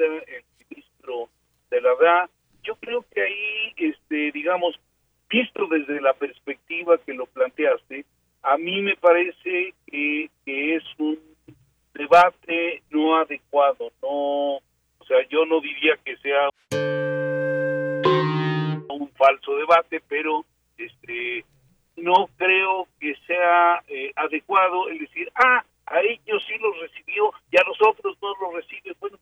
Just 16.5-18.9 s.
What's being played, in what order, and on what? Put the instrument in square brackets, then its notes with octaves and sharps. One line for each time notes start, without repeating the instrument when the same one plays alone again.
[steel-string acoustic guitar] D3 [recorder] C5
[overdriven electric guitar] D#3 [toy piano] F#4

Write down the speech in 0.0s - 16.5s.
el ministro de la DA, yo creo que ahí, este, digamos, visto desde la perspectiva que lo planteaste, a mí me parece que, es un debate no adecuado, no, o sea, yo no diría que sea